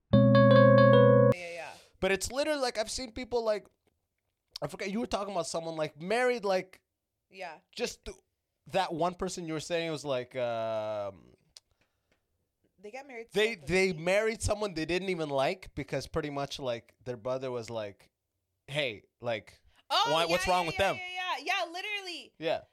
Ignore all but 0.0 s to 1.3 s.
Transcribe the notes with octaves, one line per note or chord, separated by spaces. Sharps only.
B2 G#3 C4 C#5
C#5
C5
C#5
C#5
B4